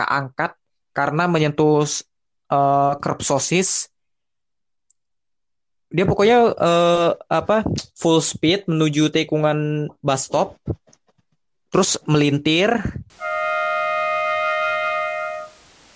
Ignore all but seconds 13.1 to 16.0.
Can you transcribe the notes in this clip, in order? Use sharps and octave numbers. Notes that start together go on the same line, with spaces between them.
D#5 F5